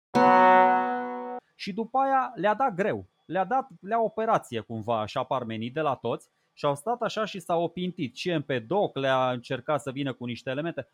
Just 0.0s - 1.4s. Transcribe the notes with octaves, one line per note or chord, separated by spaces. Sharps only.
F#3 B3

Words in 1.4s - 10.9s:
Și după aia le-a dat greu, le-a dat le-a operație cumva așa parmenii de la toți și au stat așa și s-au opintit. Și Empedocle a încercat să vină cu niște elemente.